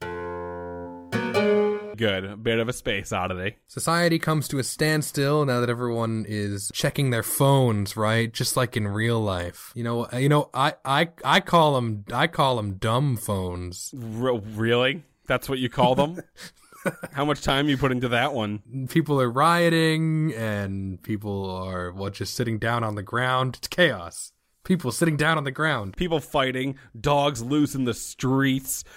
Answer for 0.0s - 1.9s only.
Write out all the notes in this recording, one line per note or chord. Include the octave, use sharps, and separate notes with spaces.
F2
F#3 A#3 B3
G#3 G#4 D5